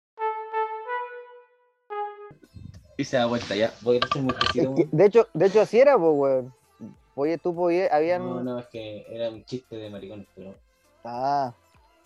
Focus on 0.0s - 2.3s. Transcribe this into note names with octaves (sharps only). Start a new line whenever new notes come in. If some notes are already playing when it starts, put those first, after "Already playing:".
A4
A4
B4
G#4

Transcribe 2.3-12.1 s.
Y se da vuelta ya. Voy a hacer un Es momentito, que, de hecho, de hecho así era, pues, weón. Oye, tú podías, habían. No, no, es que era un chiste de maricones, pero. Ah,